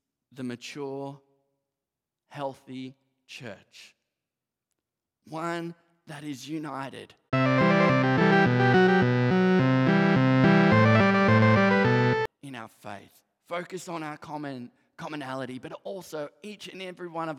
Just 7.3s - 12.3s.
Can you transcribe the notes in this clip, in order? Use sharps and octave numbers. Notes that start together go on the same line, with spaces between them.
C3 E5
D5
E3 G3 C5
D5
C5
C3 D5
G4
E3 G3 A4
G4
B2
G4
F#3 F#4
G4
B2
F#3
C3
E3 G3
C3
E3 G3
A2 C5
D5
E5
G3 D5
D5
A2 C5
C5
G3 D5
B4
B2 A4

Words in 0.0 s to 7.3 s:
the mature, healthy church. One that is united